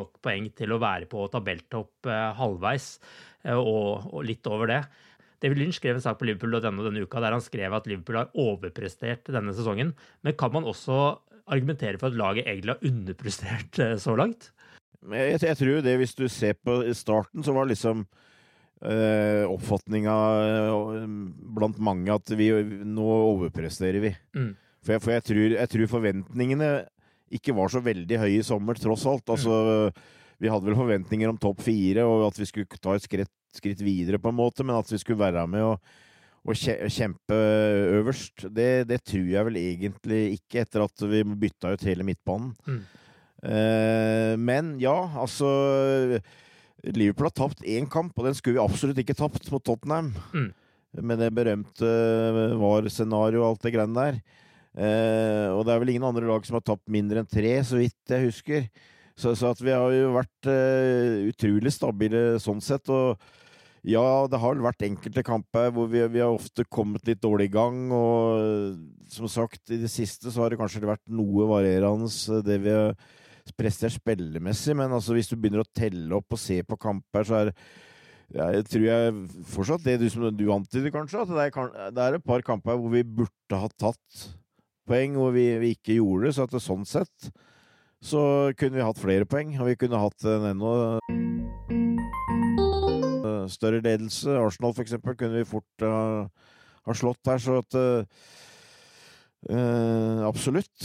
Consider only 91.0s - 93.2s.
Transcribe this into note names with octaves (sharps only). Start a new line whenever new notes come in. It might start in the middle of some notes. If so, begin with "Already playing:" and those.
Already playing: A#5
G2 F3 A#3
G1
G2 F3 A#3
G1 A#5
C6
G2 F3 A#3 A#5
A#5
D#2 G4
G4
G4
D#3 C4 A#4
C5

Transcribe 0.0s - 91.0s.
nok poeng til å være på tabelltopp eh, halvveis, eh, og, og litt over det. David Lynch skrev en sak på Liverpool denne, denne uka der han skrev at Liverpool har overprestert denne sesongen. Men kan man også argumentere for at laget egentlig har underprestert eh, så langt? Jeg, jeg tror det, hvis du ser på starten, så var liksom øh, oppfatninga øh, blant mange at vi nå overpresterer vi. Mm. For, jeg, for jeg, tror, jeg, tror, forventningene ikke var så veldig høye i sommer, tross alt. Altså, mm. Vi hadde vel forventninger om topp fire, og at vi skulle ta et skritt skritt videre, på en måte, men at vi skulle være med og, og kjempe øverst, det, det, tror jeg vel egentlig ikke, etter at vi bytta ut hele midtbanen. Mm. Eh, men ja, altså Liverpool har tapt én kamp, og den skulle vi absolutt ikke tapt mot Tottenham. Mm. Med det berømte VAR-scenarioet og alt det greiene der. Eh, og det er vel ingen andre lag som har tapt mindre enn tre, så vidt jeg husker. Så, så at vi har jo vært eh, utrolig stabile sånn sett. Og ja, det har vel vært enkelte kamper hvor vi, vi, har ofte kommet litt dårlig i gang. Og som sagt, i det siste så har det kanskje vært noe varierende det vi har prestert spillemessig. Men altså, hvis du begynner å telle opp og se på kamper, så er jeg tror jeg fortsatt det du, som du antyder, kanskje, at det er, det er, et par kamper hvor vi burde ha tatt poeng, hvor vi, vi ikke gjorde det. Så at det sånn sett så kunne vi hatt flere poeng, og vi kunne hatt en enda